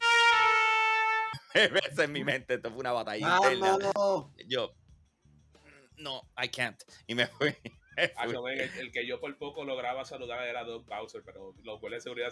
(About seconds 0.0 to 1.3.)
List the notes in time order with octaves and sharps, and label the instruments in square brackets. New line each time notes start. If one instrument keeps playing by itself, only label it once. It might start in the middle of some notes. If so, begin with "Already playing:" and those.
Already playing: [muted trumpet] A#4
A4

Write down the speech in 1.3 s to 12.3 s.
ves en mi mente, esto fue una batalla interna. Yo, no, I can't. Y me fui. el, que yo por poco lograba saludar era Doug Bowser, pero los guardias de seguridad